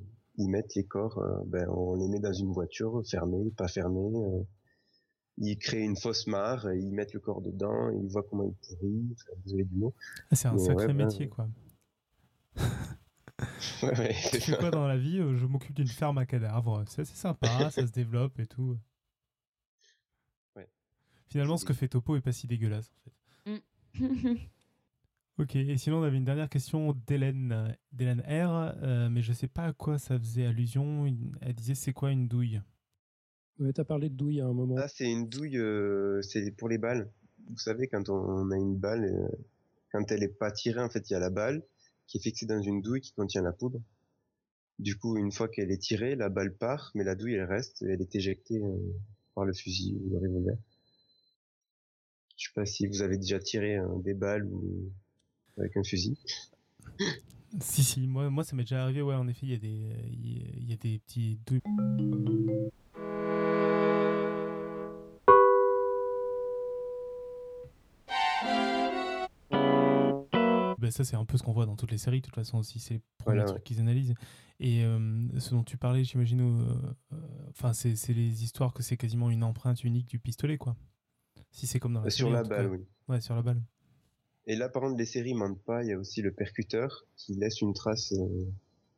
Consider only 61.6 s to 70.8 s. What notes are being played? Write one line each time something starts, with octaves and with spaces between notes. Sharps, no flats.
G#3
C3
D#4
A#2
E4
C5
E3 G#3
G4 B4
F#5 G5 A5 A#5 C6
A3 C4 E4 G4 F5 G5
F#4 E5 F#5
C#3 G3 B3 E4
F#3 A#3 B4 E5